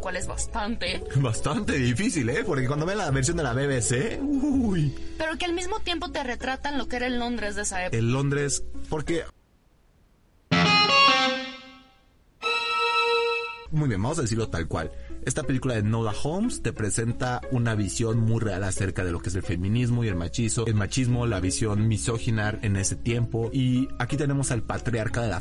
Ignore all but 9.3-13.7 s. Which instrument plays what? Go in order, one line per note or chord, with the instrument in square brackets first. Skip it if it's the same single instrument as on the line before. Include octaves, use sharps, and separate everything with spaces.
[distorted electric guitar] F2
G#4
C#5
C4
[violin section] A#4 E6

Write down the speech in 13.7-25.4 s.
muy bien, vamos a decirlo tal cual. Esta película de Nola Holmes te presenta una visión muy real acerca de lo que es el feminismo y el machismo, el machismo, la visión misógina en ese tiempo. Y aquí tenemos al patriarca de la